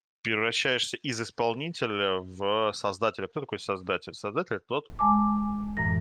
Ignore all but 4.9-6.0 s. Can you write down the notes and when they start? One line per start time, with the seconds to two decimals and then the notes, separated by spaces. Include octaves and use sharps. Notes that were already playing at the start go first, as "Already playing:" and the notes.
4.99 G#3 G#5 A5 D6
5.77 F#2 A2 E3 A#6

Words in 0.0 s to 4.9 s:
превращаешься из исполнителя в создателя. Кто такой создатель? Создатель тот,